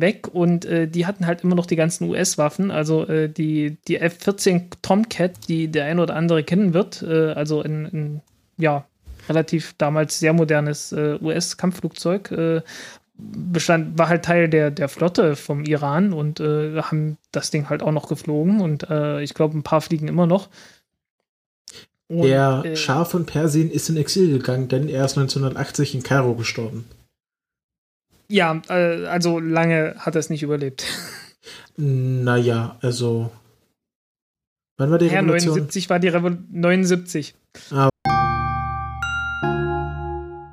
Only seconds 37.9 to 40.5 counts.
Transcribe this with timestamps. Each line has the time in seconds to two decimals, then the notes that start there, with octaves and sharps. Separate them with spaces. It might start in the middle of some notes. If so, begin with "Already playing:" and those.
38.05 D2 A#2 G5 D6
39.02 F6
39.43 D2 F4 G#5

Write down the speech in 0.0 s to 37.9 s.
weg und äh, die hatten halt immer noch die ganzen US-Waffen, also äh, die, die F-14 Tomcat, die der ein oder andere kennen wird, äh, also ein, ein ja, relativ damals sehr modernes äh, US-Kampfflugzeug, äh, bestand, war halt Teil der, der Flotte vom Iran und äh, haben das Ding halt auch noch geflogen und äh, ich glaube, ein paar fliegen immer noch. Und, Der äh, Schah von Persien ist in Exil gegangen, denn er ist 1980 in Kairo gestorben. Ja, äh, also lange hat er es nicht überlebt. Naja, also. Wann war die Ja, Revolution? 79 war die Revolution. 79. Ah,